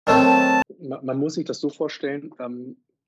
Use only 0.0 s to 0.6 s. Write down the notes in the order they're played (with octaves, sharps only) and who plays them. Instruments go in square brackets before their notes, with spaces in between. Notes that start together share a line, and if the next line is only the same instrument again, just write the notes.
[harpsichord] D#3 F#3 A3 C4 [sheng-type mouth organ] A5